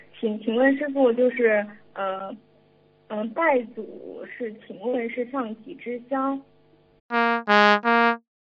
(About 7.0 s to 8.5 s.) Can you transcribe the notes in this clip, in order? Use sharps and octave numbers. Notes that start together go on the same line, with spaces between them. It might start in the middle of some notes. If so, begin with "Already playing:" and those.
A#3
G#3
A#3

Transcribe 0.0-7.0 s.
请请问师傅，就是呃嗯，拜祖是请问是上几支香？